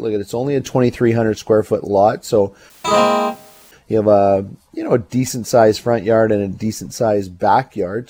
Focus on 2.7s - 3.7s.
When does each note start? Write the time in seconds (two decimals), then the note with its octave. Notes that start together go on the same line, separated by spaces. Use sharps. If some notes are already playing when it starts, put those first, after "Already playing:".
2.85 E4
2.88 G#4
2.91 G#3
2.94 C4
2.96 A#3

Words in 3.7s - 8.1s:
you have a you know a decent sized front yard and a decent sized backyard.